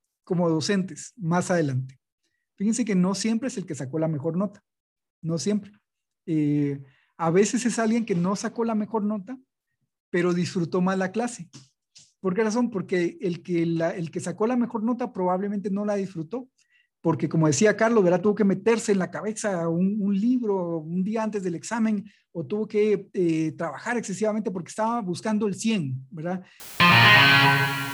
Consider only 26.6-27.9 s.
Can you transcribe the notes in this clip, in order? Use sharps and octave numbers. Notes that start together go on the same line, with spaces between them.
F3
A#2
G#3
C#3